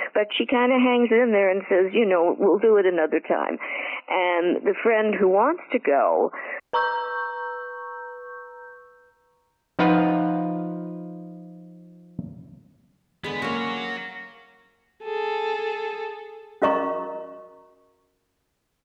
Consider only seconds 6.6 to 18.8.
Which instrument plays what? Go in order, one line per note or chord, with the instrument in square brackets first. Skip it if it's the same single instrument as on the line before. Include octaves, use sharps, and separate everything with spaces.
[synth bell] B4 A#5 C#6 E6 G6
[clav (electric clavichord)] F3 D#4 F4 B4 F5 F#5
[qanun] D3 G#3 [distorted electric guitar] B3
[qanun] A#3 C#4 [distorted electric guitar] F#4 C#5
[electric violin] G#4 A4
[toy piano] C#4 F#4 A#4 D#5 A#5 C#6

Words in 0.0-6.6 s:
but she kind of hangs in there and says, you know, we'll do it another time. And the friend who wants to go